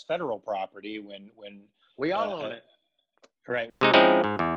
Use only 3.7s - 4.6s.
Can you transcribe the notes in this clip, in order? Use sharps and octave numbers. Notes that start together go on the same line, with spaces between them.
C3 G#3 D#4
F3 G#3 C4 C#4 D#4 E4
G#2
E2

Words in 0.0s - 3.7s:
federal property, when when we all uh, own it, right?